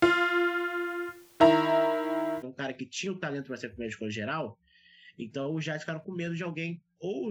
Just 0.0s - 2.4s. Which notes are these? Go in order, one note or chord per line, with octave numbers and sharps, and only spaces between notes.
F4
D#3 E4 A#5